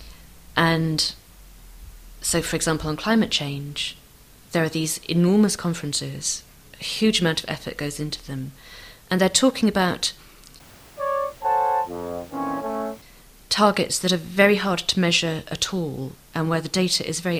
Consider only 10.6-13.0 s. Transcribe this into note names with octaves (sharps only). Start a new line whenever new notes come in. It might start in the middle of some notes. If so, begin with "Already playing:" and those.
C#5 D5
A4 C5 C#5 F#5 G#5 A5
F2
F2 A#2 D#3 E3 C4 C#4
A3 C#4